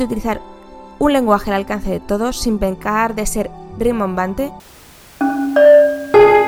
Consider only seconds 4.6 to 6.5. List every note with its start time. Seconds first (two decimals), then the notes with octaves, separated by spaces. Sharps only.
5.21 C#4
5.56 D5
6.14 G#4 A5